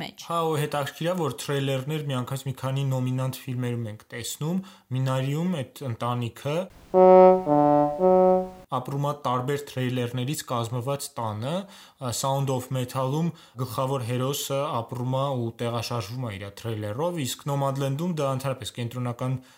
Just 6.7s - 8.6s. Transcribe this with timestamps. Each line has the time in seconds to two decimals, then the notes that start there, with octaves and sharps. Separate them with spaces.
6.94 F#3
7.47 D3
8.00 F#3